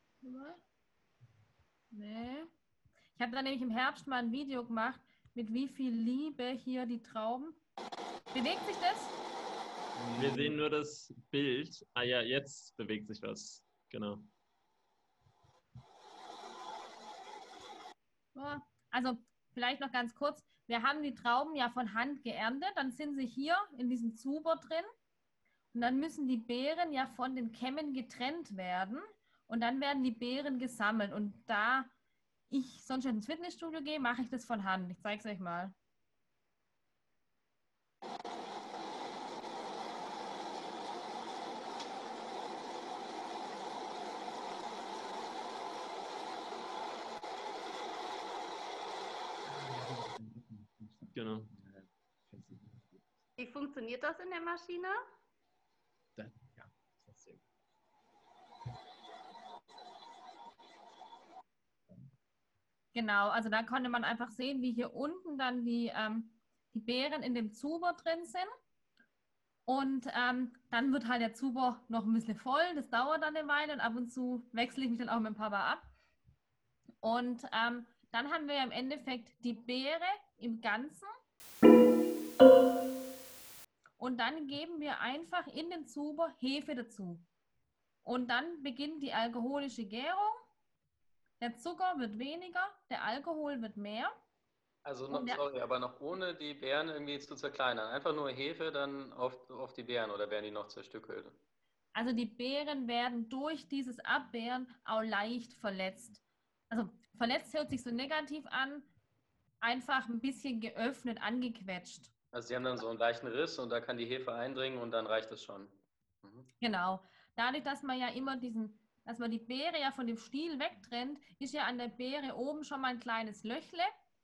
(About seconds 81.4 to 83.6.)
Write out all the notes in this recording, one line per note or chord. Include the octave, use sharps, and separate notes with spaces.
A#3 D#4 F4 G#4 B4
C4 B4 C5 D5 F5